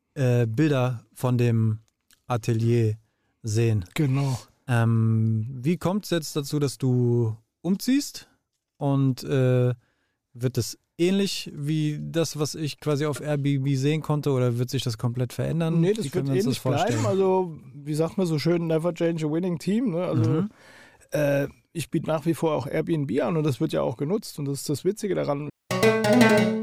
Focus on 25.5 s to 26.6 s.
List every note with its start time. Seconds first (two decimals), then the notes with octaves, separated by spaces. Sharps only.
25.71 F#3
25.83 A3
26.04 G#3
26.13 B3
26.21 A3
26.29 G#3
26.37 F#3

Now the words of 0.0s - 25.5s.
äh, Bilder von dem Atelier sehen. Genau. Ähm, wie kommt es jetzt dazu, dass du umziehst? Und äh, wird es ähnlich wie das, was ich quasi auf Airbnb sehen konnte oder wird sich das komplett verändern? Nee, das wird wir ähnlich bleiben. Also, wie sagt man so schön, never change a winning team. Ne? Also, Mhm. äh, ich biete nach wie vor auch Airbnb an und das wird ja auch genutzt. Und das ist das Witzige daran.